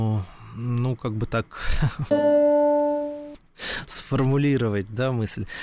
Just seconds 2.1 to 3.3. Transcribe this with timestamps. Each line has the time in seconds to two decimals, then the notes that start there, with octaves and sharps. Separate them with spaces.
2.11 D4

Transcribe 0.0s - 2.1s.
ну, как бы так